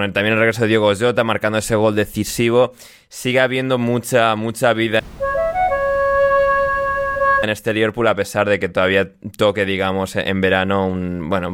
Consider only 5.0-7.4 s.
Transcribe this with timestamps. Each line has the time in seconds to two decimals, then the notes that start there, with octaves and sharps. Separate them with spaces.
5.20 C#5
5.36 E5
5.54 F#5
5.70 C#5
7.19 C#5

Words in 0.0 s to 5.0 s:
el, también el regreso de Diego Jota marcando ese gol decisivo, sigue habiendo mucha, mucha vida